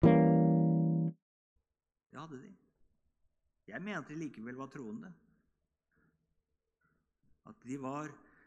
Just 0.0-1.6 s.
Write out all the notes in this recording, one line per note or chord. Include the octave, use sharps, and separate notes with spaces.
E3 G3 A#3 C#4